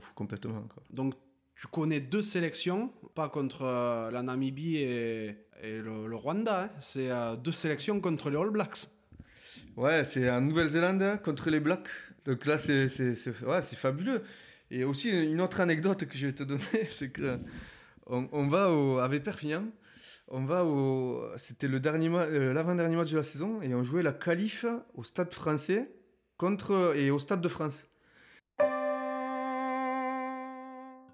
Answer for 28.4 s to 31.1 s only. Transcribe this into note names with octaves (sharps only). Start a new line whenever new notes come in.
C4 D5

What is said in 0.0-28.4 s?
fout complètement. Quoi. Donc, tu connais deux sélections, pas contre la Namibie et, le, Rwanda, hein. c'est deux sélections contre les All Blacks. Ouais, c'est en Nouvelle-Zélande contre les Blacks. Donc là, c'est ouais, fabuleux. Et aussi, une autre anecdote que je vais te donner, c'est que on, on, va au, avec Perpignan, on va au. C'était euh, l'avant-dernier match de la saison et on jouait la qualif au stade français contre, et au stade de France.